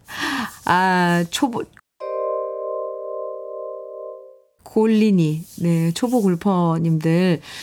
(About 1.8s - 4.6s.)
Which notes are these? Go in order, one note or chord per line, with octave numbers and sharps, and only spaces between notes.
G4 A#4 C5 D5 D#5 C6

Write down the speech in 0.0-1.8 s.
아, 초보,